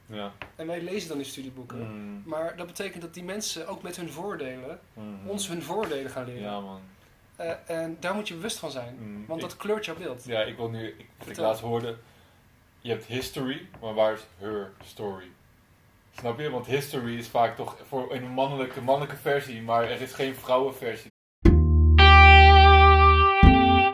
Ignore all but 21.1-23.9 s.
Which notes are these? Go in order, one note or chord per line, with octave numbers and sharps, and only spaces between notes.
D#2 F4
G4
F2 A#3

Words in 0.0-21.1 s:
Ja. En wij lezen dan die studieboeken. Mm. Maar dat betekent dat die mensen ook met hun voordelen Mm. ons hun voordelen gaan leren. Ja, man. Eh, en daar moet je bewust van zijn. Mm. Want Ik- dat kleurt jouw beeld. Ja, ik wil nu. Ik, wat ik laatst hoorde. Je hebt history, maar waar is her story? Snap je? Want history is vaak toch voor een mannelijke, mannelijke versie, maar er is geen vrouwenversie